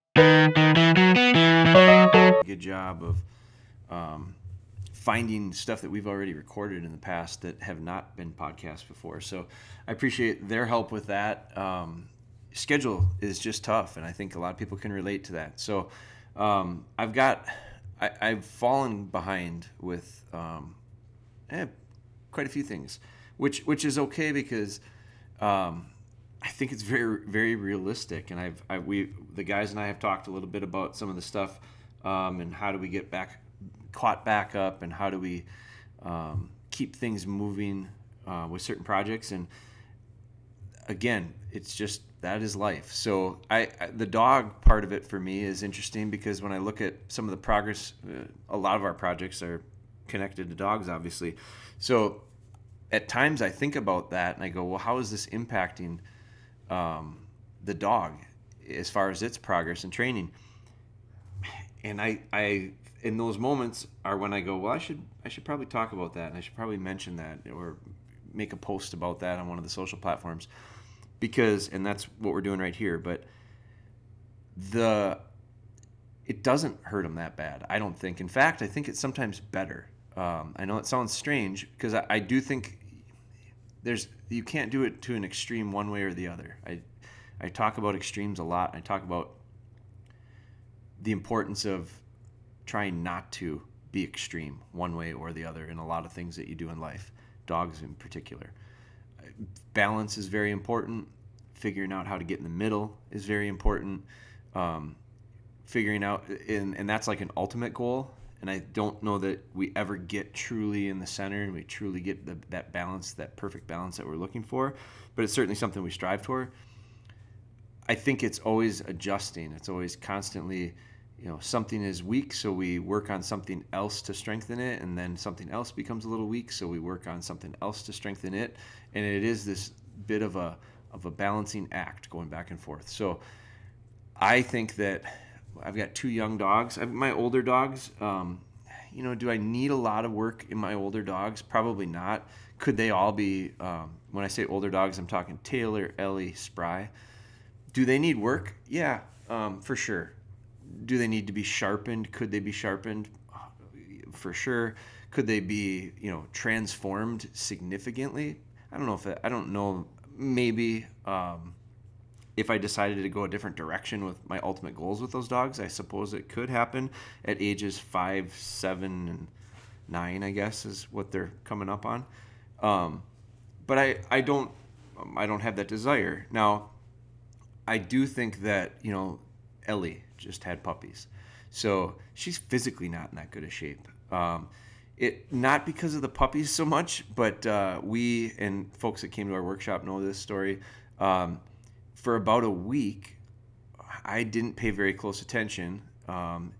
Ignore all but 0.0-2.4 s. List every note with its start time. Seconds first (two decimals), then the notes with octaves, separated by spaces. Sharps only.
0.17 D#3 B4
0.57 D#3
0.76 E3
0.97 F#3
1.16 B3
1.35 E3
1.66 E3
1.75 F#3 C#5
1.88 D#5
2.14 F#3 A4